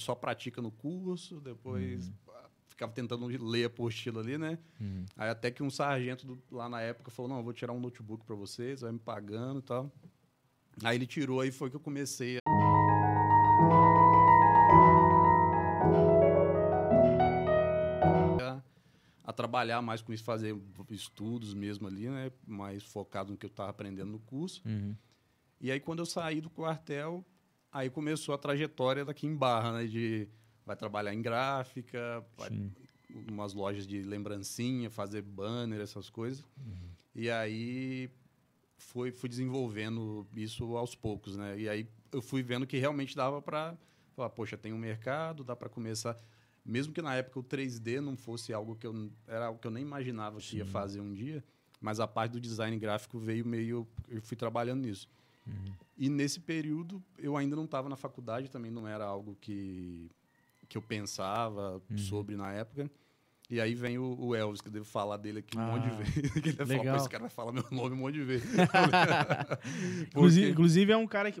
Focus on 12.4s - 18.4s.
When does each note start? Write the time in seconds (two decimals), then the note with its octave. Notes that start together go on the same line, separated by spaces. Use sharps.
12.46 D#3 A#5
12.52 G#2
12.61 B5
12.74 A#5
12.88 G#5
13.03 F#5
13.16 A#5
13.30 A#5
13.44 A#5
13.59 G#2 E3
13.71 B5
13.83 A#5
13.96 B5
14.13 B5
14.28 A#5
14.42 G#5
14.55 A#5
14.69 F#2 E3 B5
14.83 A#5
14.97 A#5
15.11 B5
15.24 A#5
15.53 G#5
15.80 F#2 C#3 E3 F#5
15.94 E5
16.08 E5
16.22 C#5
16.35 C#5
16.55 D#5
16.72 F#5
16.91 E2 B2 E5
17.20 F#5
17.47 D#5
18.02 F#2 E3 F#5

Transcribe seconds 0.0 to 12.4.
de só pratica no curso, depois Uhum. ficava tentando ler a apostila ali, né? Uhum. Aí até que um sargento do- lá na época falou, não, eu vou tirar um notebook para vocês, vai me pagando e tal. Aí ele tirou, aí foi que eu comecei